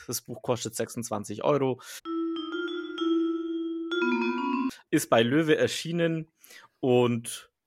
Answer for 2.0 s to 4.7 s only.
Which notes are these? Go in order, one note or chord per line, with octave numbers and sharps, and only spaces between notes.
E4
D#4
F4
F4
E4
F4
B3
A#3
B3
C#4
C4